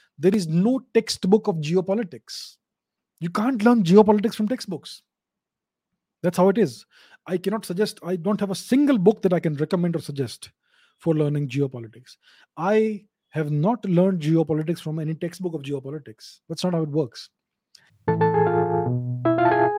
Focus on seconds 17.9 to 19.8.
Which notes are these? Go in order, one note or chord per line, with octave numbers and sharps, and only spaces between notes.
A2 E3 A4 A5
A4 A5
G#4 G#5
F4 F5
B2
E4 E5
F4 F5
A5
G#4 G#5